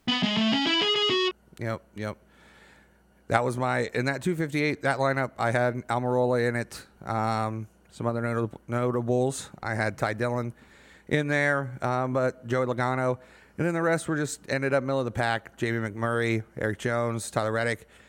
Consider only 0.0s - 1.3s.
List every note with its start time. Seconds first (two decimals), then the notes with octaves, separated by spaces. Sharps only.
0.08 B3
0.23 G#3
0.37 A3
0.52 C#4
0.66 E4
0.81 G#4
0.96 G#4
1.10 F#4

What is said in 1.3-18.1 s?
Yep, yep. That was my in that 258 that lineup. I had Almirola in it. Um, some other notable, notables. I had Ty Dillon in there, um, but Joey Logano, and then the rest were just ended up middle of the pack. Jamie McMurray, Eric Jones, Tyler Reddick.